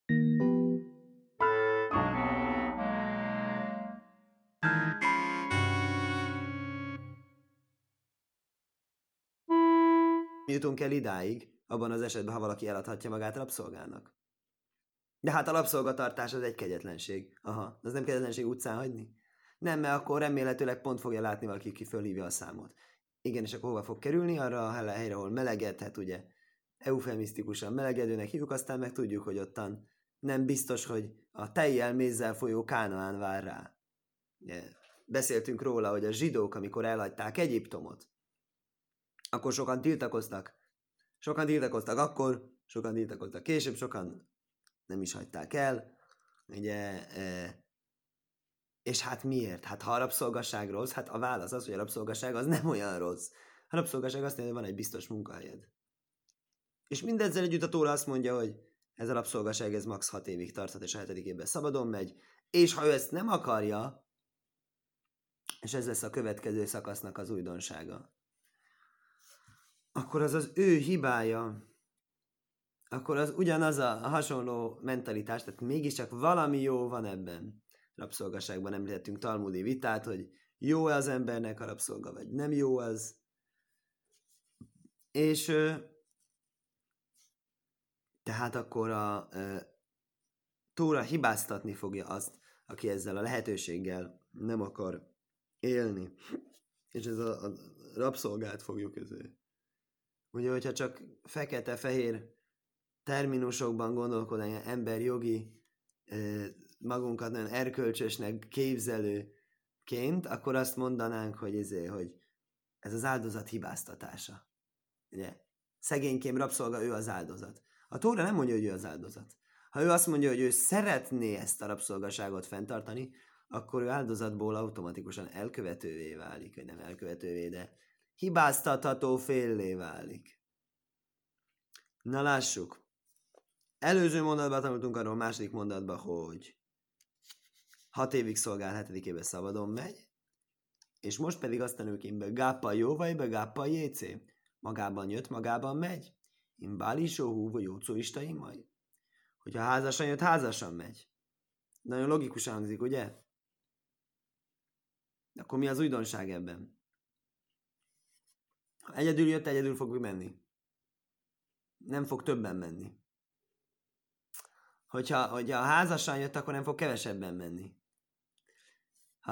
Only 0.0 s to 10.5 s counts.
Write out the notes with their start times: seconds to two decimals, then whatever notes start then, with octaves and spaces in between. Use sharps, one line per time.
0.09 D#3 A#3 A#6
0.40 F3 B3 G4 B4
1.40 A2 A4 B5 F6 F#6
1.91 B1 G#3 A#3 D4 C#6 D#6
2.14 D#2 B3 C4
2.77 F#3 G#3 A#3
4.63 A#2 D#3 E3 G#3 A5 F6 G6 G#6
5.02 F3 C#4 B5 C7
5.51 G2 C3 F#4
9.50 E4